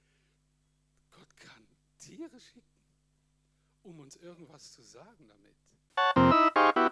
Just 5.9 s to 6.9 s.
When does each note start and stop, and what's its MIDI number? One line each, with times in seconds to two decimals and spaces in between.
5.97 6.11 73
5.97 6.11 78
5.97 6.11 81
6.16 6.31 41
6.16 6.31 48
6.16 6.31 58
6.16 6.31 60
6.31 6.48 63
6.31 6.48 64
6.31 6.48 83
6.31 6.48 88
6.56 6.70 63
6.56 6.70 67
6.56 6.70 68
6.56 6.70 72
6.56 6.70 77
6.56 6.70 85
6.76 6.87 59
6.76 6.87 64
6.76 6.87 66
6.76 6.87 67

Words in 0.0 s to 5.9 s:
Gott kann Tiere schicken, um uns irgendwas zu sagen damit.